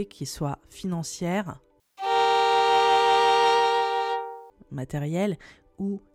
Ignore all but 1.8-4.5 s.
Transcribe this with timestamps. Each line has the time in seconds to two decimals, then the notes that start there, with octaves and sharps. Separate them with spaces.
2.03 G4 A#4